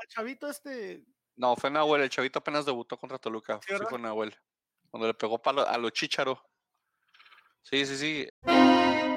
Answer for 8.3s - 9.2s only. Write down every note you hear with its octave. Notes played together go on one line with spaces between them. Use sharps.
C4 D#4 F4 B5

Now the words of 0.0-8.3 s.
chavito este? No, fue Nahuel, el chavito apenas debutó contra Toluca. Sí, Sí, fue Nahuel. Cuando le pegó palo a lo chicharo. Sí, sí, sí.